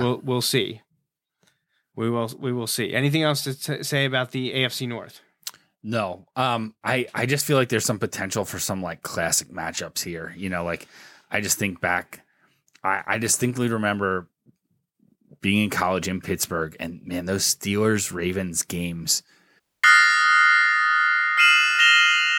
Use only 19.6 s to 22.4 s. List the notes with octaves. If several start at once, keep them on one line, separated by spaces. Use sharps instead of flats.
D#6 F6 F#6 A6 A#6 C7
F6 C7 D#7 E7 F#7
A#6 E7 F7 G7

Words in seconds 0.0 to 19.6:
we'll we'll see. We will we will see. Anything else to t- say about the AFC North? No. Um I I just feel like there's some potential for some like classic matchups here. You know, like I just think back I, I distinctly remember being in college in Pittsburgh and man, those Steelers Ravens games